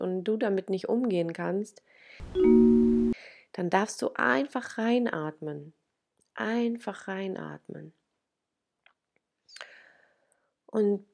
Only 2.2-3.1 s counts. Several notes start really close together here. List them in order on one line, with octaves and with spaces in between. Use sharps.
F#4 D#4 A#3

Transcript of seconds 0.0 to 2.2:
und du damit nicht umgehen kannst,